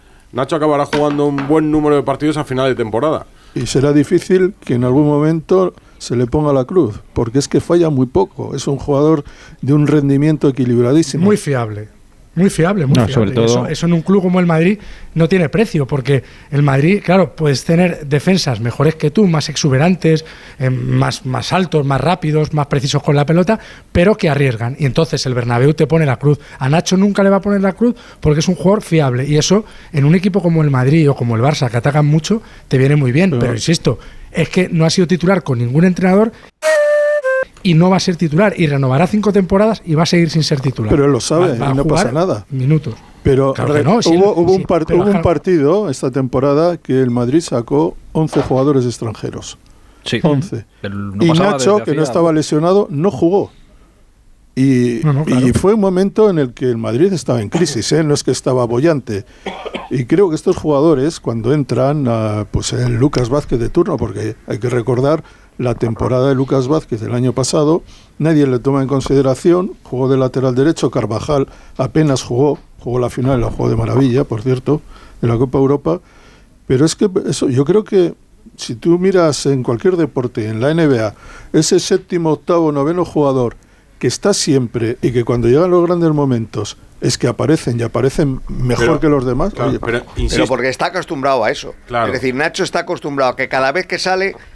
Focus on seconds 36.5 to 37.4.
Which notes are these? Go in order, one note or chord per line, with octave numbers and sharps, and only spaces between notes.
D#5
D5
C5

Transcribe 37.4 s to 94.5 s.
y no va a ser titular. Y renovará cinco temporadas y va a seguir sin ser titular. Pero él lo sabe, Va- va a y no jugar pasa nada. Minutos. Pero Claro que re- no, sí, hubo, hubo sí, un par- pero hubo un partido esta temporada que el Madrid sacó 11 jugadores extranjeros. Sí. 11. El- no y Nacho, que no estaba lesionado, no jugó. Y, No, no, claro. y fue un momento en el que el Madrid estaba en crisis, ¿eh? no es que estaba bollante. Y creo que estos jugadores, cuando entran, a, pues el Lucas Vázquez de turno, porque hay que recordar la temporada de Lucas Vázquez del año pasado, nadie le toma en consideración, jugó de lateral derecho, Carvajal apenas jugó, jugó la final la jugó de maravilla, por cierto, de la Copa Europa. Pero es que eso, yo creo que si tú miras en cualquier deporte, en la NBA, ese séptimo, octavo, noveno jugador que está siempre y que cuando llegan los grandes momentos es que aparecen y aparecen mejor Pero- que los demás. claro, oye, pero Pero porque está acostumbrado a eso. Claro. Es decir, Nacho está acostumbrado a que cada vez que sale